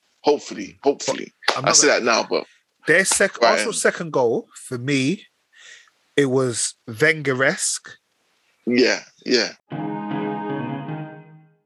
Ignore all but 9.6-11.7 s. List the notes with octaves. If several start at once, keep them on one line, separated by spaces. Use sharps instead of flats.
C#3 E3 G#3 D#4 G#4
C#3 E3
C#3
B2
C#3
D#3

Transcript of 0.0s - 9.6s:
Hopefully, hopefully. I'm I say that now, but Their second Right. Arsenal's second goal for me, it was Wenger-esque. yeah, yeah.